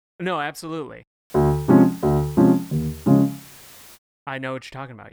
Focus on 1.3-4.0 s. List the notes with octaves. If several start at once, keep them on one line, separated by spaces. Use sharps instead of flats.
D2
C3 F3 G#3 C#4
D2
C3 F3 G#3 C#4
D#2
C#3 F3 G#3 C#4